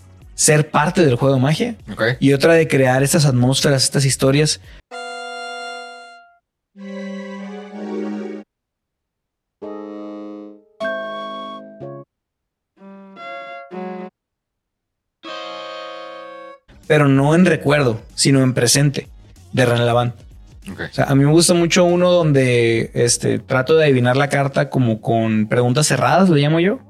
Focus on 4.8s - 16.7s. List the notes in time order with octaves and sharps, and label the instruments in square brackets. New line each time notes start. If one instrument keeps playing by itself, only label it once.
[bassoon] B3 [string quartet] F5
[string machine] G3 C5 C#5 B5 B6
G#4 D5 F#5
G#3 D#4 F#4 G4 A#4 C#5
[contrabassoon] G#2 [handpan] G#4 A4 D#5
[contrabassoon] G#1 [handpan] G#3 C4 [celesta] E5 G6 [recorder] C#6
[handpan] C#3 F4 C#5
[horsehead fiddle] G3
C#5 F5
F#3 G#3
[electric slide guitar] E4 C5 [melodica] C#5 [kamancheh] D#5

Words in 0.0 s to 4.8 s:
ser parte del juego de magia y otra de crear estas atmósferas, estas historias,